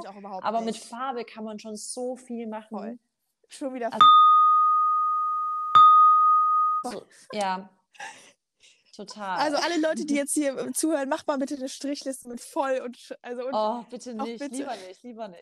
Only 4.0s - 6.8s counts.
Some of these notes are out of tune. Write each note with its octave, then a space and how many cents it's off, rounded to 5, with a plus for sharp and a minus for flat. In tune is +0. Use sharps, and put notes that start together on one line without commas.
D#6 -5
D#6 +0